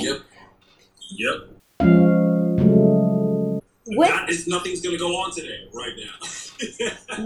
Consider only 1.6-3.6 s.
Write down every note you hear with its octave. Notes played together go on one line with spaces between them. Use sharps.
F3 G#3 C#4 F5
C#3 F#3 G#3 A3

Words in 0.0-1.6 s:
Yep. Yep.